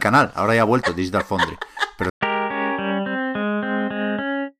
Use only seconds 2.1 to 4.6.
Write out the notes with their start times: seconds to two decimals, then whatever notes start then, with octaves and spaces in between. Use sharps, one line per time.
2.22 G#3 G4 A#4
2.50 C#4
2.79 G3
3.06 C4
3.35 G#3
3.63 C4
3.90 G#3
4.19 C#4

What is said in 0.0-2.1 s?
canal. Ahora ya ha vuelto Digital Foundry. Pero